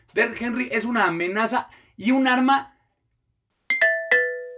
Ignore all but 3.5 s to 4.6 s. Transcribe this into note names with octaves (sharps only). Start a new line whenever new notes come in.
C7
E5 A6 B6
B4 A6 B6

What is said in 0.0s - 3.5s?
Derrick Henry es una amenaza y un arma